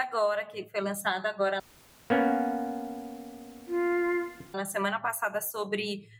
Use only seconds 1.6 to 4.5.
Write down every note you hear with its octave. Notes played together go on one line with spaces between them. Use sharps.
A#3 B3 C#4
F4